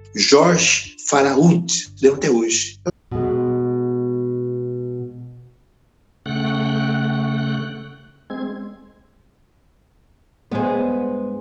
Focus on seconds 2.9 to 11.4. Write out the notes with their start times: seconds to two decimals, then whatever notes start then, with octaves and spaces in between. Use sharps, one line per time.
3.11 B2 G#3
6.26 C#3 A3 F#5 G5 F#6
8.30 G#3 C4 G#6
10.51 G2 G#3 B3 G#4 C5